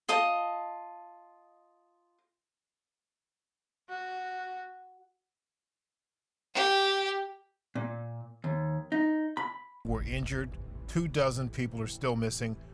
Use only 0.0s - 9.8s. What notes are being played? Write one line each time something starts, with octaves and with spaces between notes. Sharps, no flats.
F4 D#5 A5 D#6
F#4
G4
A#2
D#2
D#4
B5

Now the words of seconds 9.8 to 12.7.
were injured. Two dozen people are still missing.